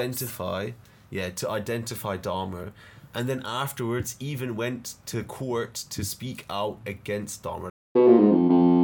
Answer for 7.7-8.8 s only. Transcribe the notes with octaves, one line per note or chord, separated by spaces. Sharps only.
B2
A#2
G#2
F2
F2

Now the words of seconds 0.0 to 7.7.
identify, yeah, to identify Dahmer, and then afterwards even went to court to speak out against Dahmer.